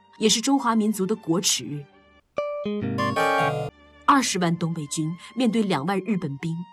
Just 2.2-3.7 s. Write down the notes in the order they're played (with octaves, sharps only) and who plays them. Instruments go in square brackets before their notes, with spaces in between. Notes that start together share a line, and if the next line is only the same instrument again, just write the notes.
[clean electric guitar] D5
G#3
G#2 C3 A#3
[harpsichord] C#5 [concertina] D5 C6
[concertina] C#4 G5 C#6 [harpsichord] A4 A#4 D5 [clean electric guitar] D#5
[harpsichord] B1 D3 F5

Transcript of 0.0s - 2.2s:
也是中华民族的国耻日，